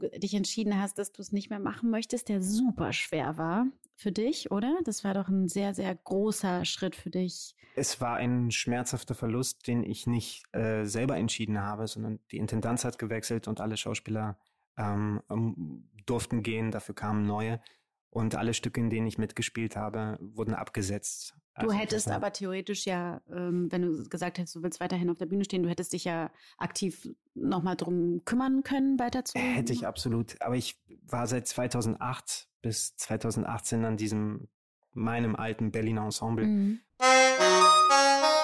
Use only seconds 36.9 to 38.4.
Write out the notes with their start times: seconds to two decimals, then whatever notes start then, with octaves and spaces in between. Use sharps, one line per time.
37.02 C4
37.39 F#3 D#4
37.61 D#6
37.90 C#4
38.23 D#4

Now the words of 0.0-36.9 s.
dich entschieden hast, dass du es nicht mehr machen möchtest, der super schwer war für dich, oder? Das war doch ein sehr, sehr großer Schritt für dich. Es war ein schmerzhafter Verlust, den ich nicht äh, selber entschieden habe, sondern die Intendanz hat gewechselt und alle Schauspieler ähm, ähm, durften gehen, dafür kamen neue. Und alle Stücke, in denen ich mitgespielt habe, wurden abgesetzt. Du Also, hättest war- aber theoretisch ja, ähm, wenn du gesagt hättest, du willst weiterhin auf der Bühne stehen, du hättest dich ja aktiv nochmal drum kümmern können, weiterzu. Hätte ich absolut. Aber ich war seit 2008 bis 2018 an diesem, meinem alten Berliner Ensemble. Mhm.